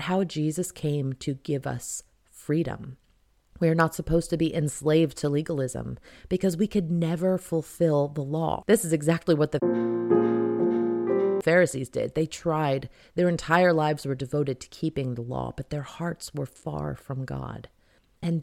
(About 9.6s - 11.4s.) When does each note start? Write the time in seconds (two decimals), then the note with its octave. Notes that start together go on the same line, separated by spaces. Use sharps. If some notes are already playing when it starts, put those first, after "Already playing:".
9.62 A#2 F3 C4
10.10 A#2 F3 G#3 C#4 G#4
10.58 A#2 F3 G#3
11.07 G3 C4 G4